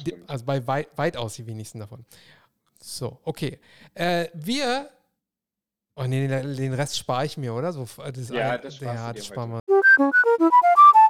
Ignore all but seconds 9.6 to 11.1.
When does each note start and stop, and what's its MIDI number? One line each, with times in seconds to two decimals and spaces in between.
9.69 9.80 67
9.83 9.95 91
9.99 10.10 61
10.13 10.23 90
10.25 10.35 70
10.39 10.50 64
10.51 10.59 83
10.63 10.73 77
10.77 10.90 86
10.94 11.05 81